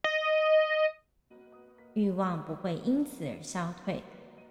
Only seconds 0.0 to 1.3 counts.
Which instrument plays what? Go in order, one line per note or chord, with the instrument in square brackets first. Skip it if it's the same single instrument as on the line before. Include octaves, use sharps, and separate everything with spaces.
[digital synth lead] D#5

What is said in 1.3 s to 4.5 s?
欲望不会因此而消退，